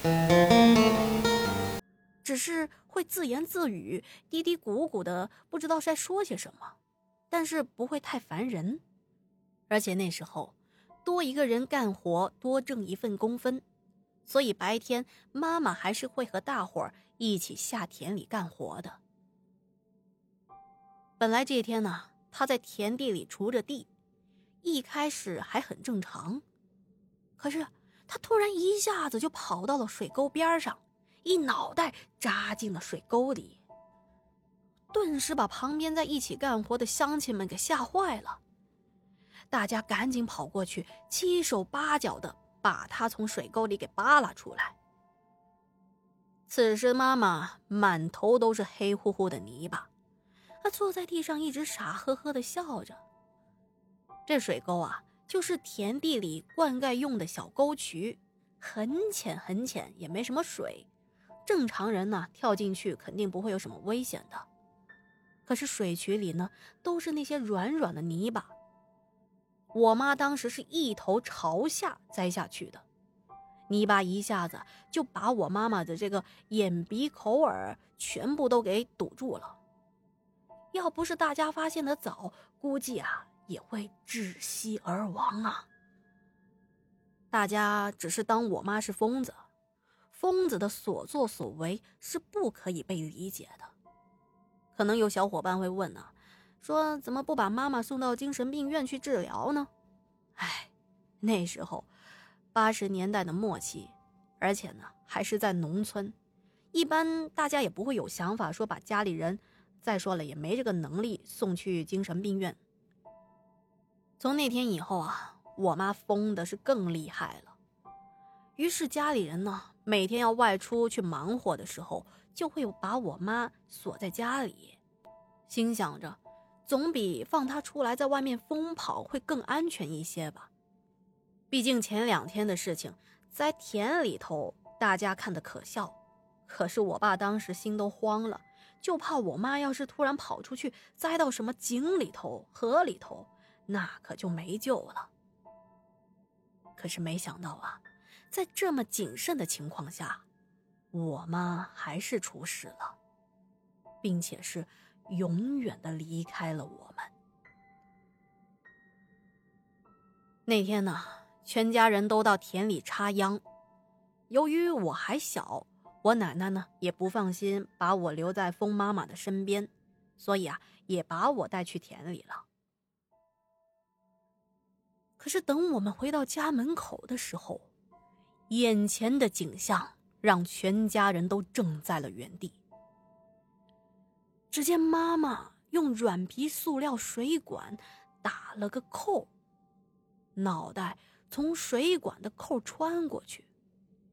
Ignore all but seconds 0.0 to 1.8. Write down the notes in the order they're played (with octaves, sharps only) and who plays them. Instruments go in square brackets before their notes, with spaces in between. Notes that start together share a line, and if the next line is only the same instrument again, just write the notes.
[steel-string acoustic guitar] E3
F3
A#3
A3
D2
A#4
G2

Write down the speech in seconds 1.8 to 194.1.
只是会自言自语、嘀嘀咕咕的，不知道在说些什么，但是不会太烦人。而且那时候，多一个人干活，多挣一份工分，所以白天妈妈还是会和大伙一起下田里干活的。本来这天呢，他在田地里锄着地，一开始还很正常，可是他突然一下子就跑到了水沟边上，一脑袋扎进了水沟里，顿时把旁边在一起干活的乡亲们给吓坏了。大家赶紧跑过去，七手八脚的把他从水沟里给扒拉出来。此时，妈妈满头都是黑乎乎的泥巴，她坐在地上，一直傻呵呵的笑着。这水沟啊，就是田地里灌溉用的小沟渠，很浅很浅，也没什么水。正常人呢，跳进去肯定不会有什么危险的。可是水渠里呢，都是那些软软的泥巴。我妈当时是一头朝下栽下去的，泥巴一下子就把我妈妈的这个眼鼻口耳全部都给堵住了。要不是大家发现的早，估计啊也会窒息而亡啊。大家只是当我妈是疯子，疯子的所作所为是不可以被理解的。可能有小伙伴会问呢。说怎么不把妈妈送到精神病院去治疗呢？哎，那时候，八十年代的末期，而且呢还是在农村，一般大家也不会有想法说把家里人，再说了也没这个能力送去精神病院。从那天以后啊，我妈疯的是更厉害了，于是家里人呢每天要外出去忙活的时候，就会把我妈锁在家里，心想着。总比放她出来在外面疯跑会更安全一些吧。毕竟前两天的事情在田里头，大家看的可笑，可是我爸当时心都慌了，就怕我妈要是突然跑出去栽到什么井里头、河里头，那可就没救了。可是没想到啊，在这么谨慎的情况下，我妈还是出事了，并且是。永远的离开了我们。那天呢，全家人都到田里插秧。由于我还小，我奶奶呢也不放心把我留在风妈妈的身边，所以啊，也把我带去田里了。可是等我们回到家门口的时候，眼前的景象让全家人都怔在了原地。只见妈妈用软皮塑料水管打了个扣，脑袋从水管的扣穿过去。